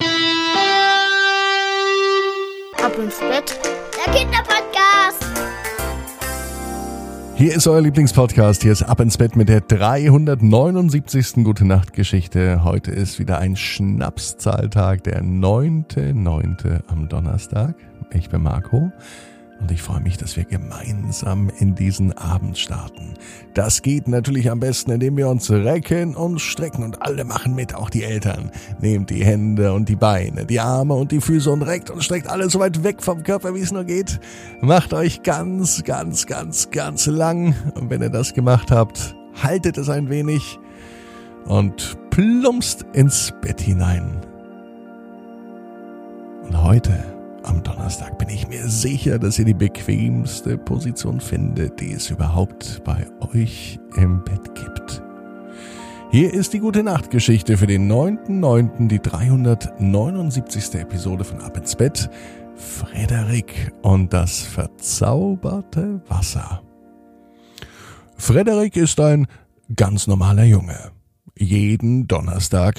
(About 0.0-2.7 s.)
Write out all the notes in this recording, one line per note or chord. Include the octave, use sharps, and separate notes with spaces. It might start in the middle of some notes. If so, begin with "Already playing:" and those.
E4
G4